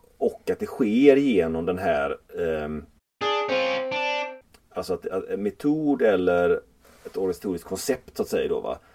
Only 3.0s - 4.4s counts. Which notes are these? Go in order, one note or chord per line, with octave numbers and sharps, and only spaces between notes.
D4 G#4
C4 C#4 F4
D4